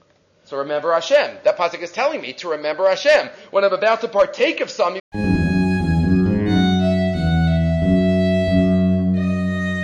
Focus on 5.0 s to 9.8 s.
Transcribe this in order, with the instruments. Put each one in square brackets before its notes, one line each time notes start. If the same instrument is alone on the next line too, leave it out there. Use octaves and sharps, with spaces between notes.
[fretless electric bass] G#2 [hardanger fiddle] G#5
[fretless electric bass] F#2
E2
F#2
E2
F#2
G#2
[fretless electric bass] F#2 [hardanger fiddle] F#5
[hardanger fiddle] E5
[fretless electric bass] E2 [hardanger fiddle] F#5
[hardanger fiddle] E5
[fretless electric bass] F#2
F#2
[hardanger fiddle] D#5